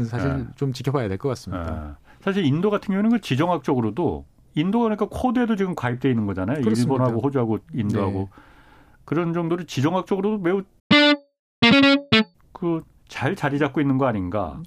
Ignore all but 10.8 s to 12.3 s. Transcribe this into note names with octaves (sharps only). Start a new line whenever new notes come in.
D4
A#3
C#4
C#4
A3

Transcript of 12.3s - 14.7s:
그 잘 자리 잡고 있는 거 아닌가?